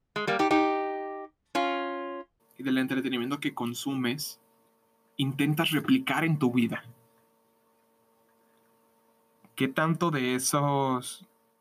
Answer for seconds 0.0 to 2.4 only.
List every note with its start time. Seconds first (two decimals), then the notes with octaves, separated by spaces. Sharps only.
0.16 G#3
0.27 G3 A#3
0.39 D#4 G4
0.51 D#4 G4
1.55 C#4 F4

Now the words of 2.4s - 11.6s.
y del entretenimiento que consumes intentas replicar en tu vida. ¿Qué tanto de esos